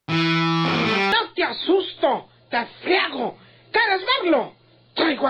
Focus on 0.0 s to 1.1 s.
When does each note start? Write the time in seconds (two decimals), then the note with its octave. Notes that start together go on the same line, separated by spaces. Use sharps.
0.09 E3
0.65 C4
0.74 A#3
0.83 A3
0.92 G3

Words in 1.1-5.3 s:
No te asusto, te friego. ¿Quieres verlo? Traigo